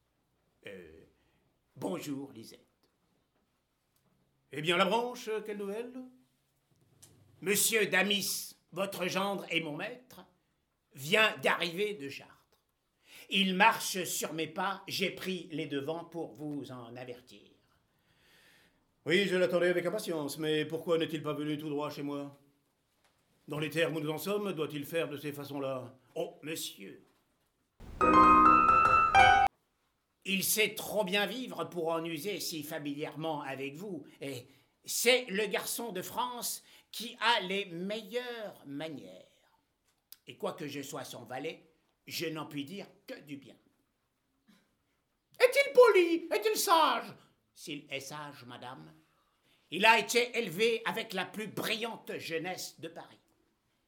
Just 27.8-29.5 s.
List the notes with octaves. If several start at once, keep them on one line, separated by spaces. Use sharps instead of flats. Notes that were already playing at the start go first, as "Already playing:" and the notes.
F#3 B3 D#4 D#6
C6
D#6
E6
E6
E6
G5
F#5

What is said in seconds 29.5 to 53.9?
il sait trop bien vivre pour en user si familièrement avec vous, et c'est le garçon de France qui a les meilleures manières. Et quoique je sois son valet, Je n'en puis dire que du bien. Est-il poli? Est-il sage? S'il est sage, madame, il a été élevé avec la plus brillante jeunesse de Paris.